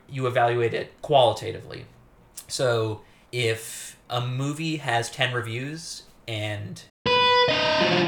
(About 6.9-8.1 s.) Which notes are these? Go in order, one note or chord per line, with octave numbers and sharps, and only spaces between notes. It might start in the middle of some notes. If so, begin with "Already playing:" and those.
B4
D4 D#5
F#3 F4